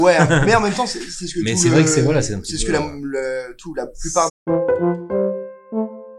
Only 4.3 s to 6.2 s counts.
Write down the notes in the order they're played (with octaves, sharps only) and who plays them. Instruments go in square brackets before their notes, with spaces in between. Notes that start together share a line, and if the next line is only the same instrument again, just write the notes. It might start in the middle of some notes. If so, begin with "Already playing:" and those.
[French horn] E3 [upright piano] C5
[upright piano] B4
[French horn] F3
[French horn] G3 [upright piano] C5
[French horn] A3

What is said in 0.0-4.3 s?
Ouais, mais en même temps, c'est ce que. Mais c'est vrai que c'est voilà, c'est C'est ce que la, le, tout, la plupart